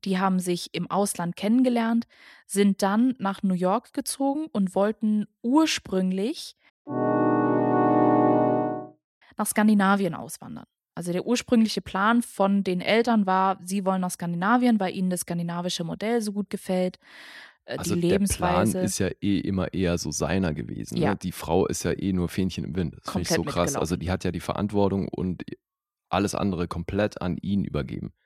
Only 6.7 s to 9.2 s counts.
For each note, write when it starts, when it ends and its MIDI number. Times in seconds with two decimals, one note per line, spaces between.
6.88 8.88 47
6.88 8.88 51
6.88 8.88 56
6.88 8.88 62
6.88 8.88 63
6.88 8.88 66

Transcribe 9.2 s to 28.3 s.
nach Skandinavien auswandern. Also der ursprüngliche Plan von den Eltern war, sie wollen nach Skandinavien, weil ihnen das skandinavische Modell so gut gefällt. äh, Also die der Lebensweise. Plan ist ja eh immer eher so seiner gewesen. Ja. Ne? Die Frau ist ja eh nur Fähnchen im Wind. Das finde ich so krass. Also die hat ja die Verantwortung und alles andere komplett an ihn übergeben.